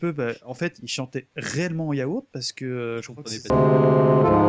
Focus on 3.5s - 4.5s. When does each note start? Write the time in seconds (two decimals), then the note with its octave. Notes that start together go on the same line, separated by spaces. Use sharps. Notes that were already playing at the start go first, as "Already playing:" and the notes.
Already playing: D2 C3 G#3
4.23 G#2 F3 G#3 F4 A4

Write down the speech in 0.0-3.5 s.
peu bah, en fait il chantait réellement en yaourt parce que euh, je, comprenais pas